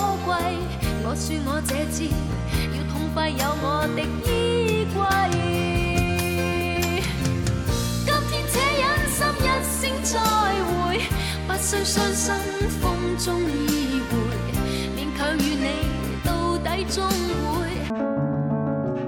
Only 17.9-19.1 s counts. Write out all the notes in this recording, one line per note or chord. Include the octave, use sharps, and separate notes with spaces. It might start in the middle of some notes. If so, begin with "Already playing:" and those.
Already playing: A3
C#4
D3
D3
A3
C#4
B2